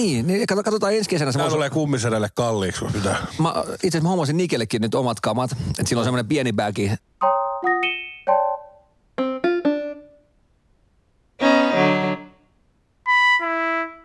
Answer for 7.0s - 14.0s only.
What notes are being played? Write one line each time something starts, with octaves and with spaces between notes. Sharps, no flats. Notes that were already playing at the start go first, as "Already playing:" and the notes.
C#5 G5 A#5 C6 D#6
F4 F#5 D#6 A#6
C#7 D#7 E7 G7
C#5 D5 G5 A5 C6
C4
F4
D4
B3 C#4 D#4
D3 F#3
B5
E4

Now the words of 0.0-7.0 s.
niin, niin katso- katsotaan ensi kesänä. Se Tämä tulee kummisedelle kalliiksi. pitää. Mä, itse asiassa mä hommasin Nikellekin nyt omat kamat, että sillä on semmoinen pieni bägi,